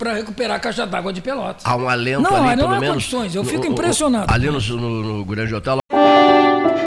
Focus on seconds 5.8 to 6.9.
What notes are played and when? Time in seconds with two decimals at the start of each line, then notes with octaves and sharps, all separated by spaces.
5.93 D4 G4 G5
6.04 G4 G5
6.16 F#4 F#5
6.28 G4 G5
6.64 E4 E5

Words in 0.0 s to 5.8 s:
para recuperar a caixa d'água de Pelotas. Há um alento não, ali, não pelo há menos. condições, eu fico no, impressionado. Ali no, no, no, Grande Hotel